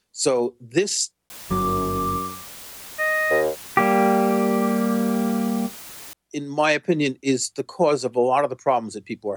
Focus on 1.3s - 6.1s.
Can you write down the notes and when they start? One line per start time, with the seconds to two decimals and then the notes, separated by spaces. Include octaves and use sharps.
1.50 G1 F#2 F#3 D6
2.99 D#5
3.31 D#2
3.77 G3 A#3 G4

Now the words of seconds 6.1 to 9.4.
in my opinion, is the cause of a lot of the problems that people are